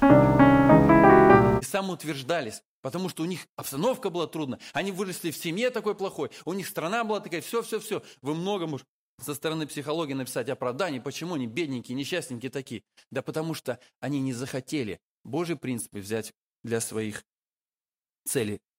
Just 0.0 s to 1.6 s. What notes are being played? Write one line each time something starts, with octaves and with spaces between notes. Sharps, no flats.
C#4
C2 C3 D#3 D4
C#4
C#2 C#3 E3 D#4
E4
G4
F#4
C2 A#2 G4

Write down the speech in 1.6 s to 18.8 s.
самоутверждались. Потому что у них обстановка была трудная. Они выросли в семье такой плохой. У них страна была такая. Все, все, все. Вы много можете со стороны психологии написать оправдание. Почему они бедненькие, несчастненькие такие? Да потому что они не захотели Божьи принципы взять для своих целей